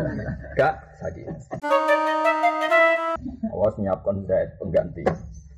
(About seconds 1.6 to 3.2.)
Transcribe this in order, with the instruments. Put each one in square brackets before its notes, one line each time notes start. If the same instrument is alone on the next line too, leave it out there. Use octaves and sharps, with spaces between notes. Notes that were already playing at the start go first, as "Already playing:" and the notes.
[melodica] D4
[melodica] D#4 [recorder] C#5
[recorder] D5
D#5
E5
F5
D#5
[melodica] F4 [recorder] E5
[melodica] E4
E4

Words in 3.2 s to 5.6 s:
Awas nyiapkan diet pengganti.